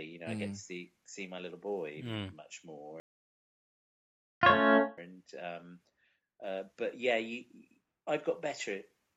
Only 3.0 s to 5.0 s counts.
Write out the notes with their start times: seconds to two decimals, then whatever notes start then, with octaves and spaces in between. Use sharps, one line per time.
4.43 F4
4.46 C#5
4.50 A3
4.53 C#4